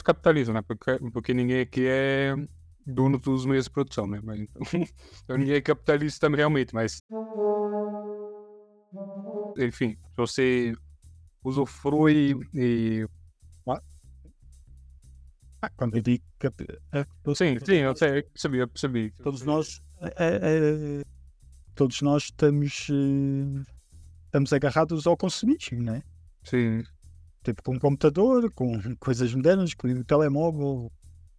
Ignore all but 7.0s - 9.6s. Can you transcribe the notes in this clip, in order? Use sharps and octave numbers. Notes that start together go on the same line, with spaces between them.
A3
G#3
F#3
G3
G3
A3
G#3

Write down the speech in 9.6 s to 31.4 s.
enfim, se você usufrui e. Ah, quando eu digo é, Sim, sim, eu sei, eu percebi, eu percebi. todos nós é, é, todos nós estamos eh, estamos agarrados ao consumismo, não é? Sim, tipo com um computador, com coisas modernas, com o telemóvel,